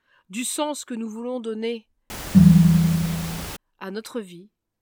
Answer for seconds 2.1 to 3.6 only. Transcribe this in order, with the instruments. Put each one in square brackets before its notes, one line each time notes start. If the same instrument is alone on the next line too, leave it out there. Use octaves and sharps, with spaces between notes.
[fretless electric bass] E2 E3 F#3 G3